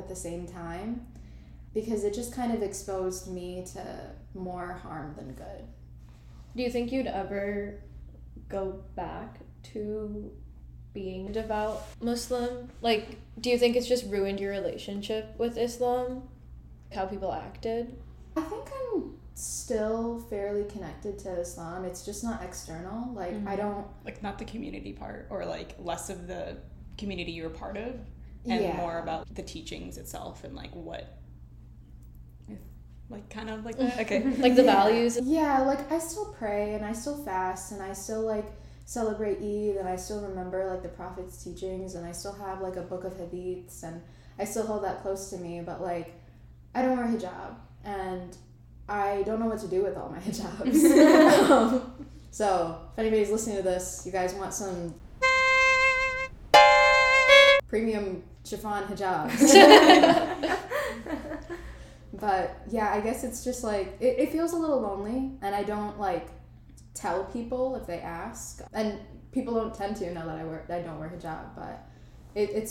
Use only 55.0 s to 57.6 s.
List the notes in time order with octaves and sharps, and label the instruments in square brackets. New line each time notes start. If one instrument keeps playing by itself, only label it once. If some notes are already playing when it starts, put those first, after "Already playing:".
[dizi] C5
[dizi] C5 [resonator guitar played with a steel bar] D5 F5 G#5
[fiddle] C#5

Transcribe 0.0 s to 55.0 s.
at the same time because it just kind of exposed me to more harm than good. Do you think you'd ever go back to being a devout Muslim? Like, do you think it's just ruined your relationship with Islam? How people acted? I think I'm still fairly connected to Islam. It's just not external. Like Mhm. I don't like not the community part or like less of the community you're part of and Yeah. more about the teachings itself and like what like kind of like that okay Like the Yeah. values? Yeah, like I still pray and I still fast and I still like celebrate Eid and I still remember like the Prophet's teachings and I still have like a book of hadiths and I still hold that close to me, but like I don't wear hijab and I don't know what to do with all my hijabs. um, so if anybody's listening to this, you guys want some